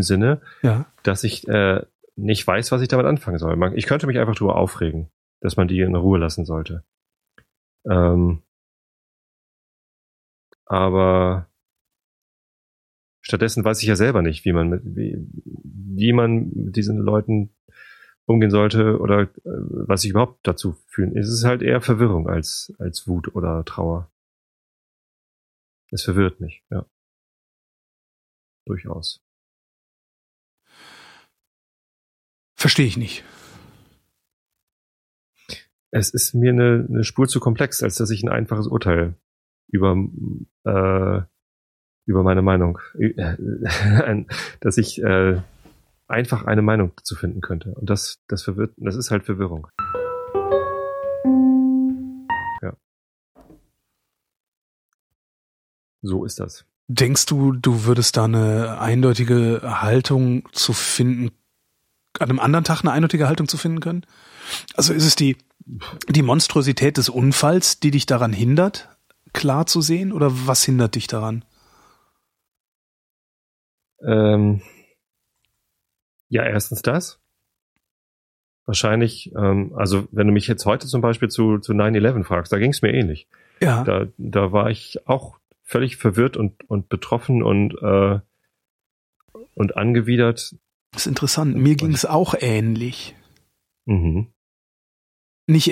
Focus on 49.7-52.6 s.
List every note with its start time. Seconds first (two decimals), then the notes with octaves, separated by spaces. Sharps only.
49.79 E6
49.95 B4
50.35 G4
50.52 C#5
51.25 C4
52.30 A#5